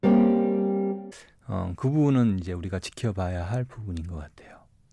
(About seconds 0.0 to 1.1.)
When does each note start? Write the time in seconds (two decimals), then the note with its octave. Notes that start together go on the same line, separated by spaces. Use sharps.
0.03 G3 A#3 C4 C#4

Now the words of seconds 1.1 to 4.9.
어, 그 부분은 이제 우리가 지켜봐야 할 부분인 것 같아요.